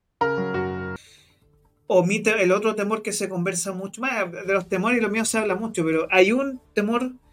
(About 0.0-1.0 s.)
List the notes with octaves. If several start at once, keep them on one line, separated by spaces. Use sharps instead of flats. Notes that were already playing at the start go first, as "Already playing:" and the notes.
C#3 A#4
F#3
F#2 F#4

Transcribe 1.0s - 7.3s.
O el otro temor que se conversa mucho, más de los temores y los míos se habla mucho, pero hay un temor